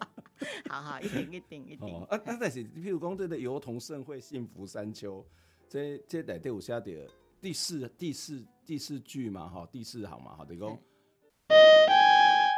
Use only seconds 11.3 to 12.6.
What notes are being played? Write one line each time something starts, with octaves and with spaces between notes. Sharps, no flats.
D#5
G5 G#5